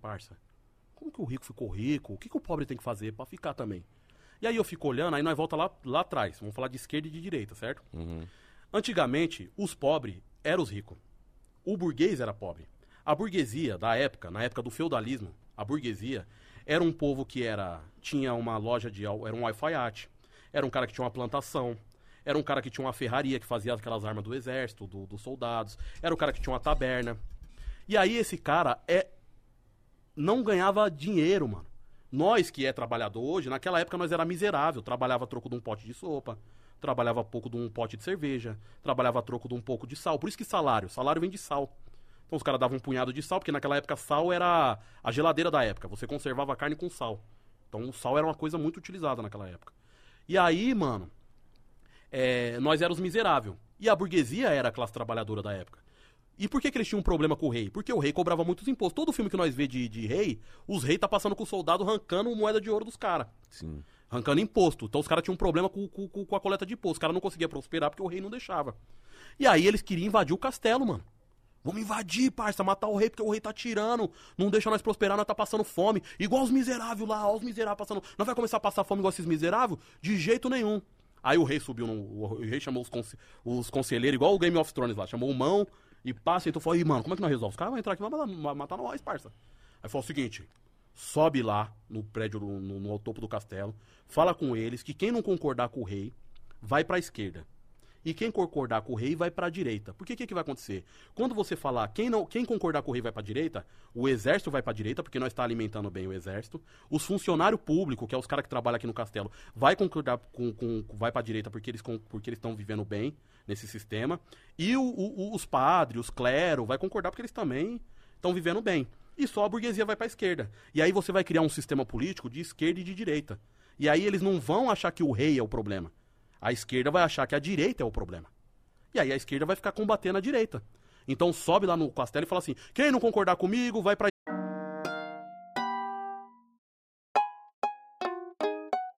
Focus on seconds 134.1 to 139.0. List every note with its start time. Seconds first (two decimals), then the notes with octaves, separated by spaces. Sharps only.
134.27 D#3 F#3 A#3 D4
134.85 F5
135.56 A#3 G4 B5
137.16 G#5 B5
137.63 G#5
138.01 F4 F#4
138.41 D#4 G#4
138.73 F#5